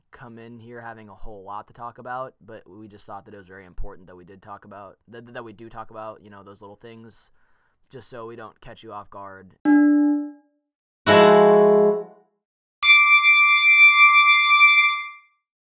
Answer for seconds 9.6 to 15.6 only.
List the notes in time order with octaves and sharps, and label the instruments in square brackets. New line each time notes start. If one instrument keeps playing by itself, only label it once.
[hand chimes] D4
[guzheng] F3 G#3 E4 F#4
[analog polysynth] D6 C7 D7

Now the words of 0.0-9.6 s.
come in here having a whole lot to talk about, but we just thought that it was very important that we did talk about that that we do talk about, you know, those little things, just so we don't catch you off guard